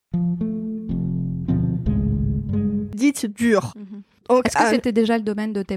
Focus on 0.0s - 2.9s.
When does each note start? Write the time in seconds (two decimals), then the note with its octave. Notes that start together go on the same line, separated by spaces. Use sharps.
0.14 F3
0.41 A3
0.89 F1 F2
1.48 D2 B2 F3 C4
1.86 G#1 C#2 A2 G#3
2.49 G2 G#3